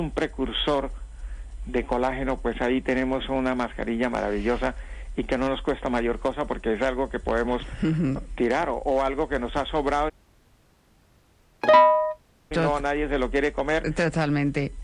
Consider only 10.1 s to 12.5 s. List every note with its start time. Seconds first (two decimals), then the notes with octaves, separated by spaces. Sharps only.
11.64 G#5
11.69 D#5
11.73 B5